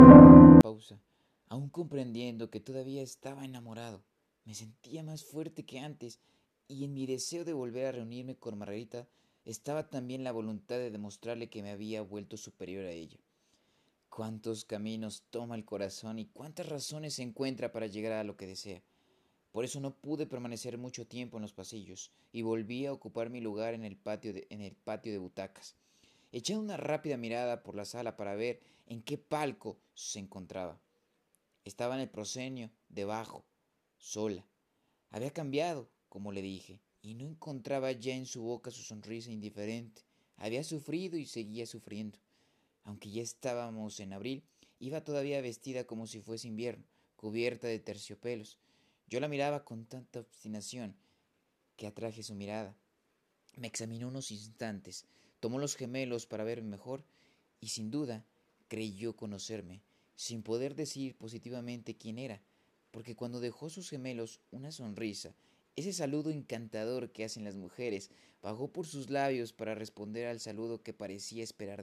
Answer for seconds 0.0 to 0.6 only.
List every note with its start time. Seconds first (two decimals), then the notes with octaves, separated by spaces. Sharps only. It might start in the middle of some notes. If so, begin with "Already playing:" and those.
Already playing: E2 D3 B3 C4
0.10 D4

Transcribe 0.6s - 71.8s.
pausa, aún comprendiendo que todavía estaba enamorado. Me sentía más fuerte que antes, y en mi deseo de volver a reunirme con Margarita estaba también la voluntad de demostrarle que me había vuelto superior a ella. Cuántos caminos toma el corazón y cuántas razones se encuentra para llegar a lo que desea. Por eso no pude permanecer mucho tiempo en los pasillos y volví a ocupar mi lugar en el patio de, en el patio de butacas. Eché una rápida mirada por la sala para ver en qué palco se encontraba. Estaba en el proscenio, debajo, sola. Había cambiado, como le dije, y no encontraba ya en su boca su sonrisa indiferente. Había sufrido y seguía sufriendo. Aunque ya estábamos en abril, iba todavía vestida como si fuese invierno, cubierta de terciopelos. Yo la miraba con tanta obstinación que atraje su mirada. Me examinó unos instantes, tomó los gemelos para verme mejor y sin duda creyó conocerme, sin poder decir positivamente quién era, porque cuando dejó sus gemelos una sonrisa, ese saludo encantador que hacen las mujeres, bajó por sus labios para responder al saludo que parecía esperar